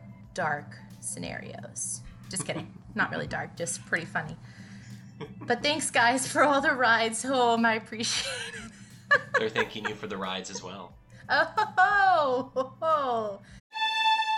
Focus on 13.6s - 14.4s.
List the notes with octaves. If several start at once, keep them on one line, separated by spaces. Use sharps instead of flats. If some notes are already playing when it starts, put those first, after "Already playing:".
A5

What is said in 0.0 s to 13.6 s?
dark scenarios. Just kidding, not really dark, just pretty funny. But thanks, guys, for all the rides home. I appreciate it. They're thanking you for the rides as well. Oh, ho, ho, ho.